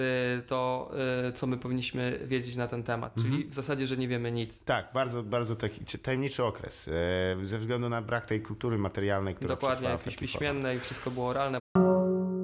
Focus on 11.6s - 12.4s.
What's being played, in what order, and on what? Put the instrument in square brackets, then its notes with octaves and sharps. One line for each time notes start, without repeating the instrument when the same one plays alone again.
[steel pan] F#3